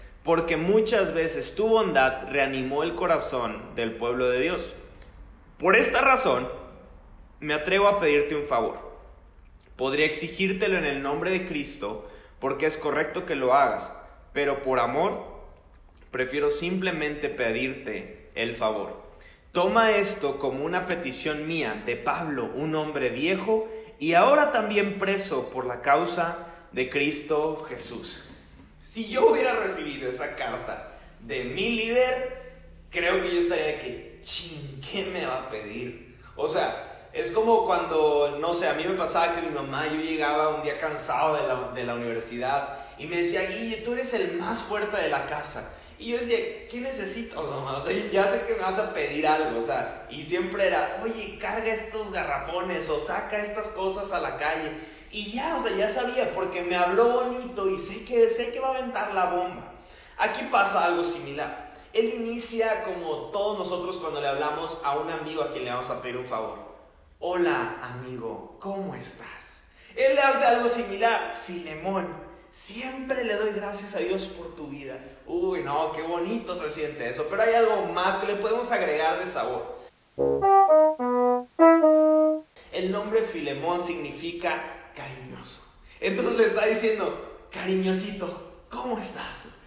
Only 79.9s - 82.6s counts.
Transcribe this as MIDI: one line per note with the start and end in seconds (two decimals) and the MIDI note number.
80.18 80.35 37
80.42 80.62 67
80.69 80.88 63
81.00 81.37 59
81.60 81.77 64
81.83 82.33 63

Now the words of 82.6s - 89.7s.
El nombre Filemón significa cariñoso. Entonces le está diciendo, cariñosito, ¿cómo estás?